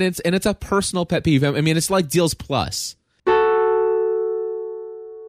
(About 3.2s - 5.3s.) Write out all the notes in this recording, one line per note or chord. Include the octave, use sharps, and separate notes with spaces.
F#4 A4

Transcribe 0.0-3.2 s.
it's and it's a personal pet peeve. I mean, it's like Deals Plus,